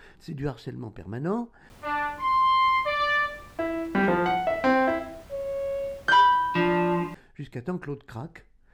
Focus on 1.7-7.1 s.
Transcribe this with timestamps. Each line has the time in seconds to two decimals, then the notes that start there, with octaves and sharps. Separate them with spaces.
1.83 D4
2.19 C6
2.86 D5
3.59 E4
3.95 G3
4.08 F3
4.26 F#5
4.47 E5
4.64 C4
4.87 E4
5.31 C#5
6.08 B5 G6
6.55 F3 D4